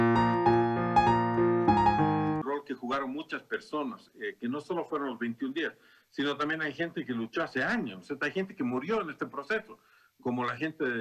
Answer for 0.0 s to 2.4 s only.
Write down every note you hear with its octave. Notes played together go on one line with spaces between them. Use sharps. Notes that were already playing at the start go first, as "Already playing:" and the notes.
Already playing: A#2
F3 A#5
A#2 G#5
F3
G#5
A#2 A#5
F3
G#2 G#5
A#5
G#5
D#3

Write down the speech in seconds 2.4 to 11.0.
rol que jugaron muchas personas, eh, que no solo fueron los 21 días, sino también hay gente que luchó hace años, o hay gente que murió en este proceso, como la gente